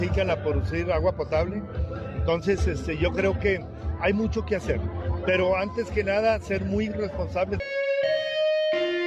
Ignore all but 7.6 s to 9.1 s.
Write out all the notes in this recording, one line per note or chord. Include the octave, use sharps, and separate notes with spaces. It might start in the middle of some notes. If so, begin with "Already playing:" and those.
Already playing: C#5
D#5
F4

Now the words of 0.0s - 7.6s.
dedican a producir agua potable. Entonces este, yo creo que hay mucho que hacer, pero antes que nada ser muy responsables